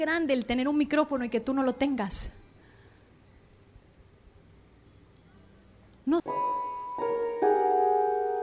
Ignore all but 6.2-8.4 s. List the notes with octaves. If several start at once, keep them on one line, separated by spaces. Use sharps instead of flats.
C#5 B5 D#6
A#4 C#5 A#5
G4 G#4 F#5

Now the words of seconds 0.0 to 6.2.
grande el tener un micrófono y que tú no lo tengas. No